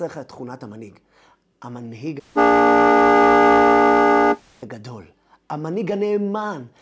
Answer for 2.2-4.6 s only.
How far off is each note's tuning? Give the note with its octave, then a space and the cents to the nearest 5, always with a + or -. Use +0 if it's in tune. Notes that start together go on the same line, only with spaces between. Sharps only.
A#3 +5 D4 +0 G#4 -25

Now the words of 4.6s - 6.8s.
הגדול, המנהיג הנאמן,